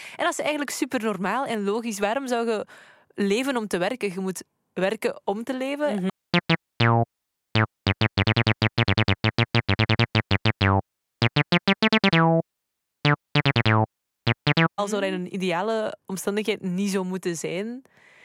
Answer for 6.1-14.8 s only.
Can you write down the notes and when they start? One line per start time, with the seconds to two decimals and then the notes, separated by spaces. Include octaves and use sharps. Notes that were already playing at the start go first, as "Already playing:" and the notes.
6.34 F3
6.49 E3
6.80 A#2
7.55 A2
7.87 G2
8.01 A2
8.17 G2
8.27 A2
8.36 A#2
8.47 A2
8.62 A2
8.78 A#2
8.88 G2
8.97 A2
9.08 G2
9.24 A2
9.38 A#2
9.55 A#2
9.69 G2
9.79 A2
9.89 A2
9.99 A#2
10.15 A2
10.31 G2
10.45 A2
10.61 G2
11.22 A#2
11.36 D3
11.52 F3
11.68 G3
11.82 A3
11.92 A3
12.04 G3
12.13 E3
13.05 D3
13.35 D3
13.46 C#3
13.56 A#2
13.66 A2
14.27 A#2
14.47 D3
14.57 E3